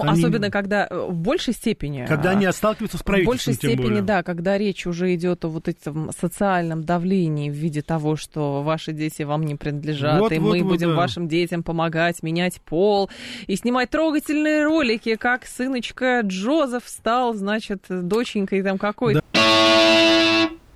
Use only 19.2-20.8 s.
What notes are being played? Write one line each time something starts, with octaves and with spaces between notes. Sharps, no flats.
E4 C#5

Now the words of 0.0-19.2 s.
Ну, они... особенно, когда э, в большей степени... Когда они сталкиваются с правительством, В большей степени, более. да, когда речь уже идет о вот этом социальном давлении в виде того, что ваши дети вам не принадлежат, вот, и вот, мы вот, будем да. вашим детям помогать менять пол, и снимать трогательные ролики, как сыночка Джозеф стал, значит, доченькой там какой-то.